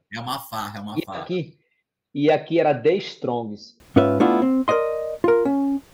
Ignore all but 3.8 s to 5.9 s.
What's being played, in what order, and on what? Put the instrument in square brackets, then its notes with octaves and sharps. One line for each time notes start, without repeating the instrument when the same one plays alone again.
[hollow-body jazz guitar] G#2 C#4 F4 B4 E5
A3 B3 D4 E4 F4
C4
A#4 C5 D5 D#5 C6
F4 A#4
C#4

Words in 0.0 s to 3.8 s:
É uma farra, é uma e farra. Aqui, e aqui era The Strongs.